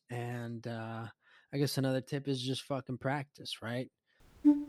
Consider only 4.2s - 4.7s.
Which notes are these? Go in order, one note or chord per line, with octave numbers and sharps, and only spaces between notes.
D4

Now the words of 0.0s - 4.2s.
And uh, I guess another tip is just fucking practice, right?